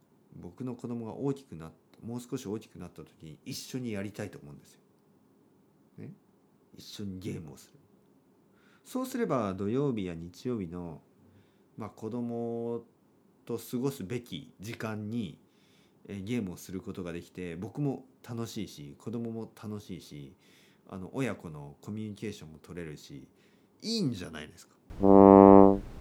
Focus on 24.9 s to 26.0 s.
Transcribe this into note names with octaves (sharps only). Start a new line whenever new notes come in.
G2